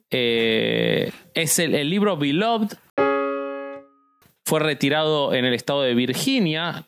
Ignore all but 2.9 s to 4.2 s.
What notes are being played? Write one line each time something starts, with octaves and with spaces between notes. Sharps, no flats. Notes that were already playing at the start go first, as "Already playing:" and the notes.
C#4 G#4